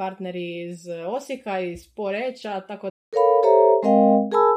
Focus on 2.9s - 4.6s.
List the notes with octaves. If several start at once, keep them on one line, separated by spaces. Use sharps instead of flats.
A4 A#4 C#5 F5 B5
G4 A4 C5 C#5 E5 A#5
G#3 C4 A#4 D#5 F5 G5
G#4 A#4 G#5 A5 B5 E6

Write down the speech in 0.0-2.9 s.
partneri iz Osijeka, iz Poreća, tako